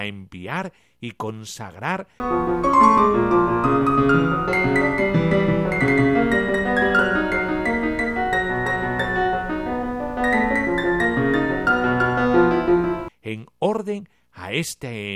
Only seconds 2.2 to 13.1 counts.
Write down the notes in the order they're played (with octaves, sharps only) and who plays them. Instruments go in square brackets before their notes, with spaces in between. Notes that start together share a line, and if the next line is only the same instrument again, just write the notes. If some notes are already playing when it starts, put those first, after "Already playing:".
Already playing: [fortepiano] B3 [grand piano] C#6 D#6
[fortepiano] F3
F3
[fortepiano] C#4 [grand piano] C#6
[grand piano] C6
[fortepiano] A3 [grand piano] C#6
[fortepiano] G#3 [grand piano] D6
[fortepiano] A#2
[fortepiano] F3 [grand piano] D6
[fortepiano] A#2
[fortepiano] C#3 [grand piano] D#6
[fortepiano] C#3
[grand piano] D#6
[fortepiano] C#3
[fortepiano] E3 [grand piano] F6
[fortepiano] F#3
F#3
[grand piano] C7
[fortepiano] C#3
[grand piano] B6
[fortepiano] D4
[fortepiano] G3 [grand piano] C7
[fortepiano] E3
[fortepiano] G3 [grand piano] B6
[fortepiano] E3
F#3
[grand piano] C7
[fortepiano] C#3 [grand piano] B6
[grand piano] C7
[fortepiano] C#3 [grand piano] B6
[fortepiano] A#3
[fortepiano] G3 [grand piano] A#6
[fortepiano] G3
[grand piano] A#6
[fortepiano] B3
[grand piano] G#6
[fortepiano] G3
[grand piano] F6
[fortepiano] F#3 [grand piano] F#6
[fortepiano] D#4
[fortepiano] F#3 [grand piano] C7
[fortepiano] D#4
[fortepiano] A#3 [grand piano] B6
[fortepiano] D#4
[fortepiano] A#3 [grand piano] B6
[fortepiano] F#4
[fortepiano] F#3 [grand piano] A#6
[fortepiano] B2
[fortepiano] F#3 [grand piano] A#6
[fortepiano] B2
[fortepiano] F#3 [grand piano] A6
[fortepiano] F#4
F#3
D#4
B3
B3
D4
B3
[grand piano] A#6
[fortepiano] A3 [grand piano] B6
[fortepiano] C#4
[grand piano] B6
[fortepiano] F3
[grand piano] A6
[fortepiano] F3
[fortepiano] A#3 [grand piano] A#6
[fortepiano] C#3
[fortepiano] D#4 [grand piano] A6
[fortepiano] F#3
[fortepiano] B3 [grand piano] F6
[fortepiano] B2
[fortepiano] B2 [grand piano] F6
[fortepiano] B3
F3
E4
F3
E4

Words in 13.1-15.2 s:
en orden a este